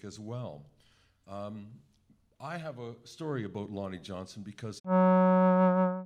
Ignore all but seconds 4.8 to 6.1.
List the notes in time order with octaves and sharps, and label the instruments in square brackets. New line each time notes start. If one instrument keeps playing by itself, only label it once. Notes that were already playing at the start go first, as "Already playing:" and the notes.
[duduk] F#3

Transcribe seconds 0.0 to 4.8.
as well. Um, I have a story about Lonnie Johnson because